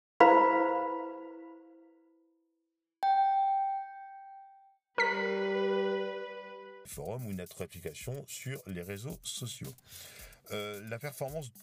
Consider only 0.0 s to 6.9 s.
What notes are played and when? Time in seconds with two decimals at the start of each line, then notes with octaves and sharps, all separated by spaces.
0.20 E4 B4 C5 F5 A#5 B5
3.03 G5
4.98 G3 A#4 B4 B6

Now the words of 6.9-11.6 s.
forums ou notre application sur les réseaux sociaux. Euh, la performance